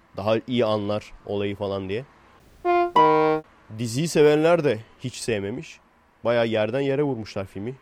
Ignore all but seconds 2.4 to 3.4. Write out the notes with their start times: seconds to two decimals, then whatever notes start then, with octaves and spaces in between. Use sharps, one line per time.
2.65 F4
2.96 D#3 B5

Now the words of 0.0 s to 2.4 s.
Daha iyi anlar olayı falan diye.